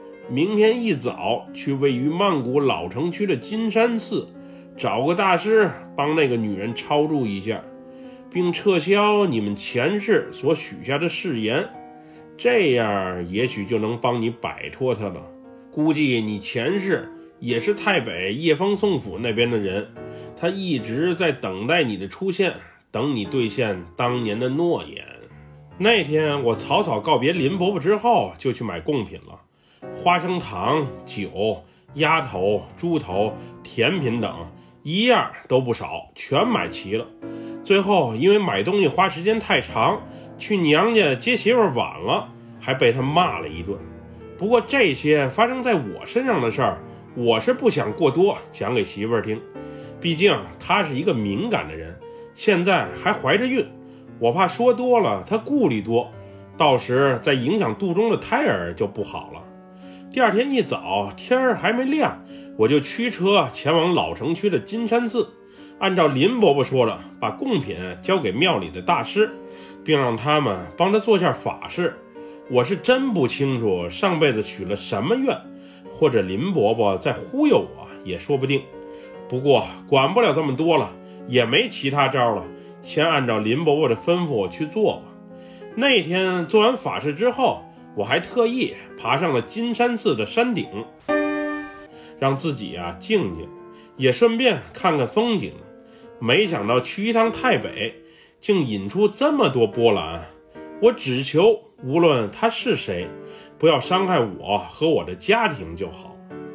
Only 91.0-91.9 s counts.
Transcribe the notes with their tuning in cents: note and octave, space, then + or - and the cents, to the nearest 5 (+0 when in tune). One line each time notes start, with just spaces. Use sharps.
D4 +15 G4 +0 D5 +25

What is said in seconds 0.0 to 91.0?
明天一早去位于曼谷老城区的金山寺，找个大师帮那个女人超度一下。并撤销你们前世所许下的誓言，这样也许就能帮你摆脱他了。估计你前世也是太北叶枫宋府那边的人，他一直在等待你的出现，等你兑现当年的诺言。那天我草草告别林伯伯之后，就去买贡品了，花生糖、酒、鸭头、猪头、甜品等，一样都不少，全买齐了。最后，因为买东西花时间太长，去娘家接媳妇晚了，还被他骂了一顿。不过这些发生在我身上的事儿，我是不想过多讲给媳妇儿听。毕竟她是一个敏感的人，现在还怀着孕，我怕说多了她顾虑多，到时再影响肚中的胎儿就不好了。第二天一早，天儿还没亮，我就驱车前往老城区的金山寺，按照林伯伯说的，把贡品交给庙里的大师，并让他们帮他做下法事。我是真不清楚上辈子许了什么愿，或者林伯伯在忽悠我也说不定。不过管不了这么多了，也没其他招了，先按照林伯伯的吩咐去做吧。那天做完法事之后。我还特意爬上了金山寺的山顶，